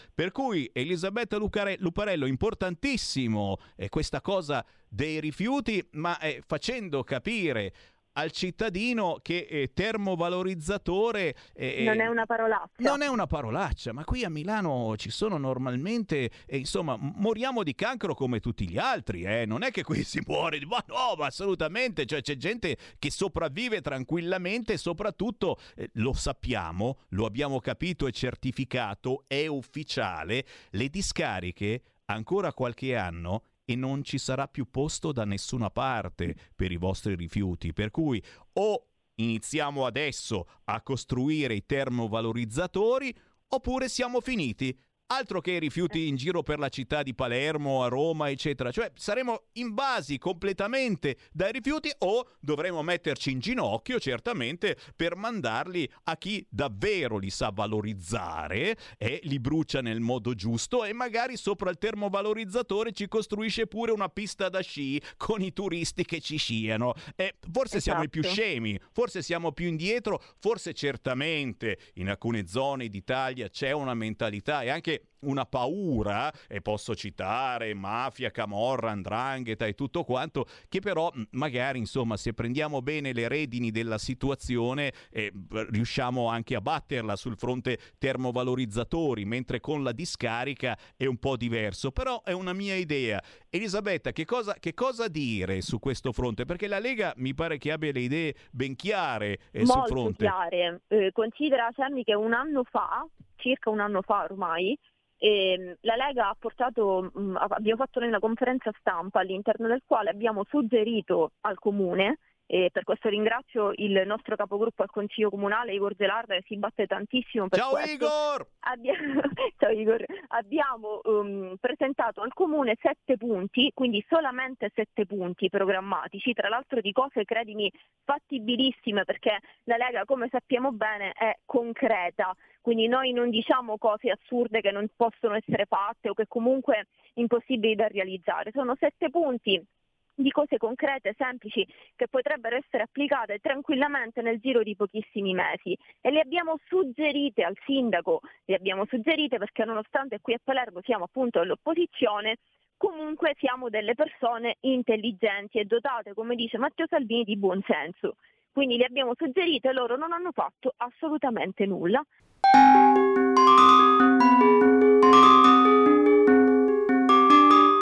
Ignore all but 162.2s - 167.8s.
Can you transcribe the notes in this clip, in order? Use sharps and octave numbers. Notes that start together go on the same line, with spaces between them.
G5
C4 G#5
G4
G4
C4
G4 C6
D6
C4 D#6
D#6
G4
C4
B3 B5
G#4
C4
G#4
C4 C6
D6
G4 D#6
C4 D#6
G#4
D4
G#4
C4
G#4
G4
C4
G4 D6
D4 D6
G4 D#6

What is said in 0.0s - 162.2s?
Per cui Elisabetta Lucare- Luparello, importantissimo è questa cosa dei rifiuti, ma eh, facendo capire al cittadino che è termovalorizzatore... Eh, non è una parolaccia. Non è una parolaccia, ma qui a Milano ci sono normalmente, eh, insomma, moriamo di cancro come tutti gli altri, eh? non è che qui si muore, ma no, ma assolutamente, cioè c'è gente che sopravvive tranquillamente e soprattutto, eh, lo sappiamo, lo abbiamo capito e certificato, è ufficiale, le discariche ancora qualche anno e non ci sarà più posto da nessuna parte per i vostri rifiuti. Per cui o iniziamo adesso a costruire i termovalorizzatori oppure siamo finiti? Altro che rifiuti in giro per la città di Palermo, a Roma, eccetera. Cioè saremo invasi completamente dai rifiuti o dovremo metterci in ginocchio, certamente, per mandarli a chi davvero li sa valorizzare e li brucia nel modo giusto e magari sopra il termovalorizzatore ci costruisce pure una pista da sci con i turisti che ci sciano. E forse esatto. siamo i più Esatto. scemi, forse siamo più indietro, forse certamente in alcune zone d'Italia c'è una mentalità e anche una paura, e posso citare mafia, camorra, andrangheta e tutto quanto, che però mh, magari insomma se prendiamo bene le redini della situazione eh, riusciamo anche a batterla sul fronte termovalorizzatori, mentre con la discarica è un po' diverso, però è una mia idea. Elisabetta, che cosa, che cosa dire su questo fronte? Perché la Lega mi pare che abbia le idee ben chiare eh, sul Molto fronte. chiare. Eh, considera Sammy che un anno fa, circa un anno fa ormai, ehm, la Lega ha portato, mh, abbiamo fatto noi una conferenza stampa all'interno del quale abbiamo suggerito al Comune e per questo ringrazio il nostro capogruppo al Consiglio Comunale, Igor Zelarda, che si batte tantissimo per Ciao questo. Igor! Abbiamo, Ciao Igor. Abbiamo um, presentato al Comune sette punti, quindi solamente sette punti programmatici, tra l'altro di cose, credimi, fattibilissime perché la Lega, come sappiamo bene, è concreta, quindi noi non diciamo cose assurde che non possono essere fatte o che comunque impossibili da realizzare. Sono sette punti di cose concrete, semplici, che potrebbero essere applicate tranquillamente nel giro di pochissimi mesi e le abbiamo suggerite al sindaco, le abbiamo suggerite perché nonostante qui a Palermo siamo appunto all'opposizione, comunque siamo delle persone intelligenti e dotate, come dice Matteo Salvini, di buon senso. Quindi le abbiamo suggerite e loro non hanno fatto assolutamente nulla,